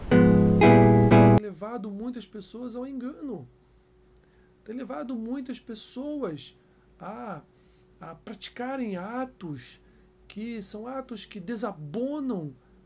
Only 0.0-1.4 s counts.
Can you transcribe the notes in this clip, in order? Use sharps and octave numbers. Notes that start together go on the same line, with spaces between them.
G#2 F3 G#3 B3
A#2 G3 B3 E4 G#4
A#2 G3 B3 E4 G#4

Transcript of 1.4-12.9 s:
levado muitas pessoas ao engano. Tem levado muitas pessoas a, a praticarem atos que são atos que desabonam,